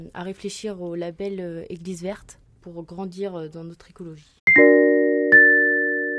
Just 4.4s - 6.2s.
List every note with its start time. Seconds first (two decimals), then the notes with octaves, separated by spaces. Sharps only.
4.47 C7
4.56 D4 F#4 A#4 D5 A#6
5.32 A6